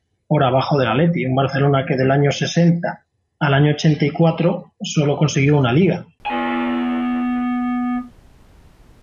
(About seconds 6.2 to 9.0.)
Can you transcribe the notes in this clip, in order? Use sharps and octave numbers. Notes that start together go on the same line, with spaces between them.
B3 G#5